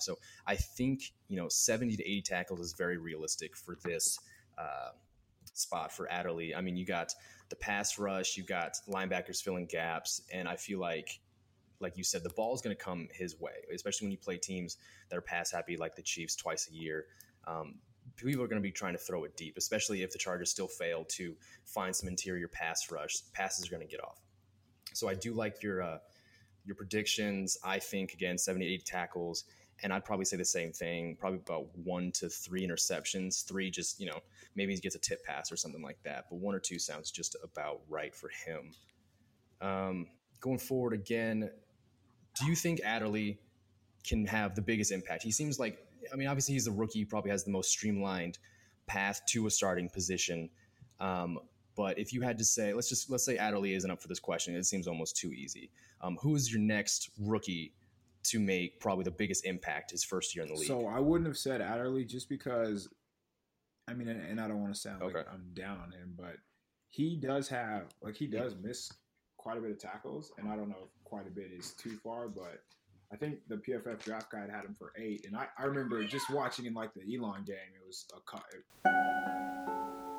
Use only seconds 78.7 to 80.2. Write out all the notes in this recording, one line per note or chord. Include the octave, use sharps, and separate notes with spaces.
C#4 F#5
C#4
A4